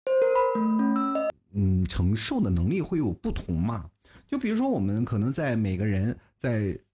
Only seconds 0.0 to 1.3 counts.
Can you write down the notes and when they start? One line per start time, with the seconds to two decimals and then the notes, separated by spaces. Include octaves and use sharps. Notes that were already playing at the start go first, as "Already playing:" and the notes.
0.07 C5
0.22 A#4
0.35 B5
0.55 A3
0.79 C#4
0.96 E6
1.15 D#5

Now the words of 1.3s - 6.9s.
嗯承受的能力会有不同嘛。就比如说，我们可能在每个人在。